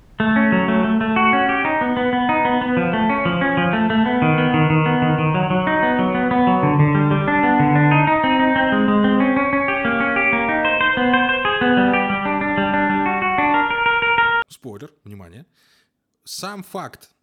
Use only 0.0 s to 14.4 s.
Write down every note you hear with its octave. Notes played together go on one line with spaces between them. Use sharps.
A3
C#4
F#3
A3
A3
A3
F#4
C#4
G4
D#4
B3
B3
B3
D#4
B3
B3
F3
A3
C#4
F3
C#4
F3
A3
A3
B3
D#3
B3
D#3
D#3
B3
D#3
D#3
F#3
F#3
D#4
B3
F#3
B3
B3
F#3
D3
D3
G3
G3
D4
B3
D3
D4
D#4
D#4
C4
D#4
C4
G#3
G#3
C4
C#4
C#4
C#4
G4
A#3
C#4
G4
A#3
D#4
C5
C5
B3
C5
C5
G#4
B3
G3
G4
G3
D4
D4
G3
D4
G3
F#4
F#4
D4
A#4
A#4
A#4
A#4
A#4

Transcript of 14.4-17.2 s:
спойлер, внимание. Сам факт,